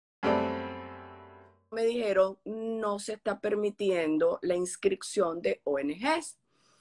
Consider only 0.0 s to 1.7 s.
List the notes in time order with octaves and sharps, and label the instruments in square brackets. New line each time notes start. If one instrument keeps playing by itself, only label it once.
[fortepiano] F#2 G3 A3 B3 C4 D5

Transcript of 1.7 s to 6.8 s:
me dijeron no se está permitiendo la inscripción de ONGs.